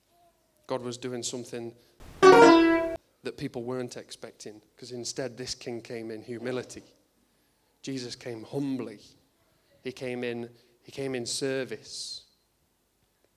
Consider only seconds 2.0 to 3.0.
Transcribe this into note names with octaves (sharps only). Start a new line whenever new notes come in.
F#4
A#4
E4